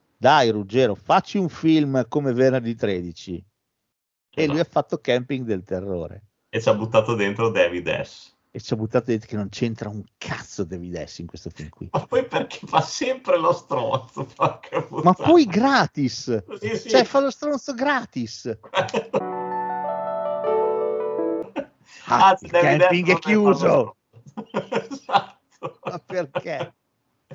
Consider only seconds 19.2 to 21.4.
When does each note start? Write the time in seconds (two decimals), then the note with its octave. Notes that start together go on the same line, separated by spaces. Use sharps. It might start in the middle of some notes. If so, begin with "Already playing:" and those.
Already playing: F#3 D4 F#4 B4 F#5
19.32 A5
19.51 A5
19.70 F#5
19.84 D5
19.88 E5
20.07 E5
20.25 D5
20.44 A3 F#4 A4 D5
20.63 B4
20.81 D5
21.00 B4
21.19 E4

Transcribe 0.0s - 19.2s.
dai Ruggero, facci un film come venerdì 13. E lui ha fatto Camping del Terrore. e ci ha buttato dentro David S. E ci ha buttato dentro che non c'entra un cazzo David S in questo film qui. Ma poi perché fa sempre lo stronzo, Ma poi gratis! Sì, sì. Cioè, fa lo stronzo gratis!